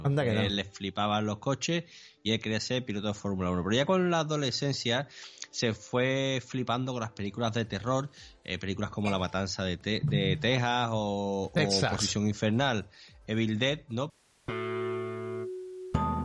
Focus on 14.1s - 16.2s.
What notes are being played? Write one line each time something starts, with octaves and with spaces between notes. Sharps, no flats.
A2 F#4
D#2 B2 G3 G#3 A5 D#6